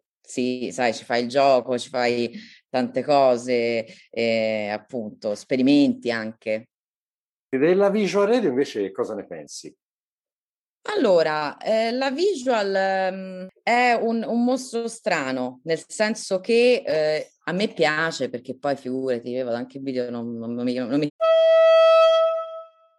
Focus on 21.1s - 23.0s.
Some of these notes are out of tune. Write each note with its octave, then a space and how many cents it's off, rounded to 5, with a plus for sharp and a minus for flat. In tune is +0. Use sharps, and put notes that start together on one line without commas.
E5 -20